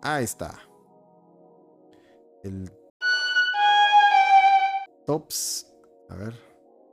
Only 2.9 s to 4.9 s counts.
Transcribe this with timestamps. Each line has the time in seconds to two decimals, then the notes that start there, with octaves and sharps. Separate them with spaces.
3.04 F#6
3.57 G#5
4.14 G5